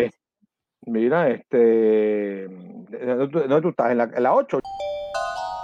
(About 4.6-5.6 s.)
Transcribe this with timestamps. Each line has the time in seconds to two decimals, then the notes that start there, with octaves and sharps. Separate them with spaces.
4.65 G5
4.79 D5 G5
5.14 E5 F5 G5 C6 D#6 F#6
5.36 F#5 G#5 A#5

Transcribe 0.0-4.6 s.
Eh, mira, este. ¿Dónde tú estás? ¿En la, en la 8?